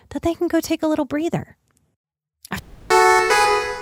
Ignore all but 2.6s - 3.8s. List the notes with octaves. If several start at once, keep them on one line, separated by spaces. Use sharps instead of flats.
F#4 A4
G#4 B4